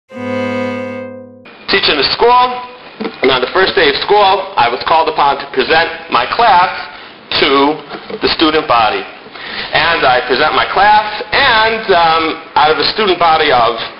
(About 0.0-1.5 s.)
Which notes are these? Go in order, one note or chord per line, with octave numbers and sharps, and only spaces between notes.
G#2 B3 C5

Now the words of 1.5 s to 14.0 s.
teach in a school, and on the first day of school, I was called upon to present my class to the student body, and I present my class, and um, out of a student body of